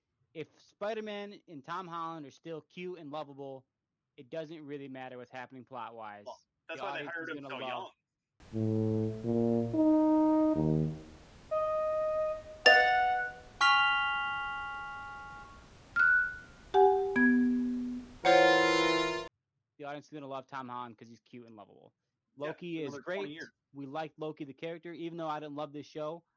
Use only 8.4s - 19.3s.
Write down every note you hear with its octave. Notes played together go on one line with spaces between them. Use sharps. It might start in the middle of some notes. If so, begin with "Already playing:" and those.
A2
A#2
D#4
D#2
D#5
B4 D#5 F5 F#5 A6 F7
G#5 C#6 F6 B6 F7 G7
F6 F#6
G4 F#5 G#5
B3 G#6
E3 F4 A#4 C5 C#5 F#5